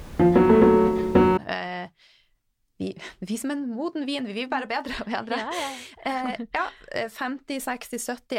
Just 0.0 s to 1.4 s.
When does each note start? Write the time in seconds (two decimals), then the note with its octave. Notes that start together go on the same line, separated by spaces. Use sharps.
0.19 F3
0.35 F#3
0.49 A3
0.62 F#3
1.15 F#3